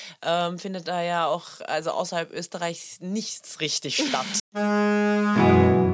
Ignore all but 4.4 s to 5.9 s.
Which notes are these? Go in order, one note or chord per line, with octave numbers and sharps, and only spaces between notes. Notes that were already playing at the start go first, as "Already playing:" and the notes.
G#3
F#2 B2 E3 B3